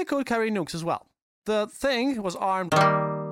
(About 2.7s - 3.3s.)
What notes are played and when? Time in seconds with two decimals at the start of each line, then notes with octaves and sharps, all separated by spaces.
2.72 D#3
2.76 G3
2.81 A#3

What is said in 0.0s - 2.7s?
could carry nukes as well. The thing was armed